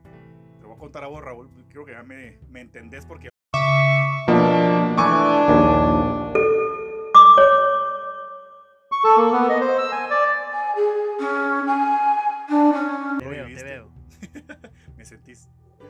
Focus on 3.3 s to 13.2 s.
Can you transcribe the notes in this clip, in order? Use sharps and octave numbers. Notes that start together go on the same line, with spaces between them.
C#3 E5 C#6 D6
B2 F3 A#3 D4
E3 A3 D4 G#5 C#6 D6
A#1 D#2
A4
D6
C#5
C#6
A4
A#3
B3
D#5
C5
E6
G#5
D5
G#5
G#4
C#4
G#5
D4
C#4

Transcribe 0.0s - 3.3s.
te voy a contar a vos, Raúl, creo que ya me, me entendés porque ya